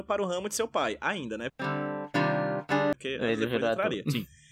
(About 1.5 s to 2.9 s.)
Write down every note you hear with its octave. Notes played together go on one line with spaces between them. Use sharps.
D3 G3 C4
C3 D#3 G3 D4 F4
D3 G3 D4 G#4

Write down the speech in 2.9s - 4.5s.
Porque Ele depois entraria. Sim.